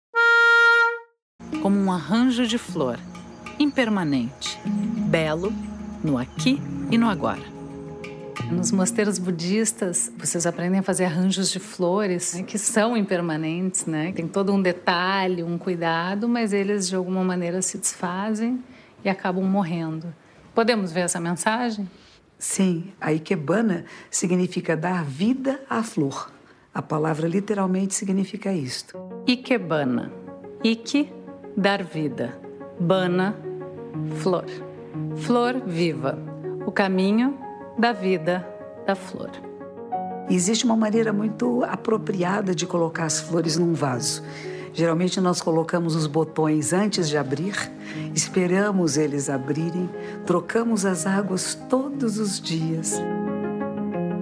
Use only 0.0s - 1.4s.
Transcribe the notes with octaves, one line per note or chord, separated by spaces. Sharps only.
A#4